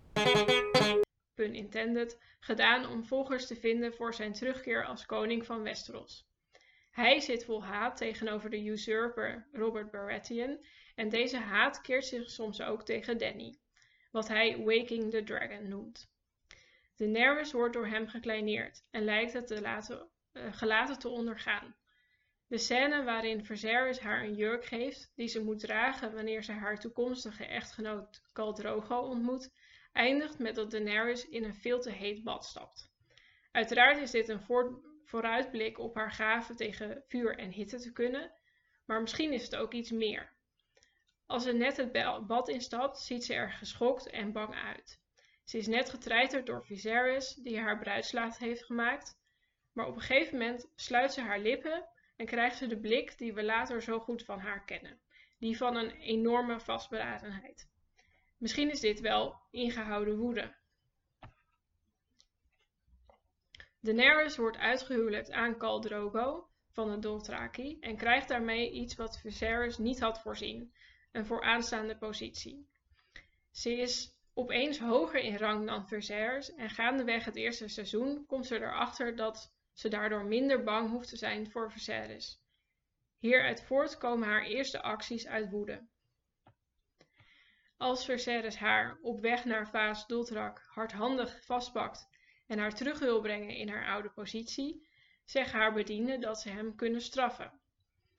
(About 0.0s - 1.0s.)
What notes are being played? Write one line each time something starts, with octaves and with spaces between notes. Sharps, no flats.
G#3
B3
G#3
B3
B3
G#3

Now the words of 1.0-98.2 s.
pun intended, gedaan om volgers te vinden voor zijn terugkeer als koning van Westeros. Hij zit vol haat tegenover de usurper Robert Baratheon en deze haat keert zich soms ook tegen Dany, wat hij Waking the Dragon noemt. Daenerys wordt door hem gekleineerd en lijkt het te laten, uh, gelaten te ondergaan. De scène waarin Viserys haar een jurk geeft die ze moet dragen wanneer ze haar toekomstige echtgenoot Khal Drogo ontmoet, eindigt met dat Daenerys in een veel te heet bad stapt. Uiteraard is dit een vooruitblik op haar gave tegen vuur en hitte te kunnen, maar misschien is het ook iets meer. Als ze net het bad instapt, ziet ze er geschokt en bang uit. Ze is net getreiterd door Viserys, die haar bruidslaat heeft gemaakt, maar op een gegeven moment sluit ze haar lippen en krijgt ze de blik die we later zo goed van haar kennen, die van een enorme vastberadenheid. Misschien is dit wel ingehouden woede. Daenerys wordt uitgehuwelijkd aan Khal Drogo van de Dothraki en krijgt daarmee iets wat Viserys niet had voorzien, een vooraanstaande positie. Ze is opeens hoger in rang dan Viserys en gaandeweg het eerste seizoen komt ze erachter dat ze daardoor minder bang hoeft te zijn voor Viserys. Hieruit voort komen haar eerste acties uit woede. Als Viserys haar op weg naar Vaas Dothrak hardhandig vastpakt en haar terug wil brengen in haar oude positie, zeggen haar bedienden dat ze hem kunnen straffen.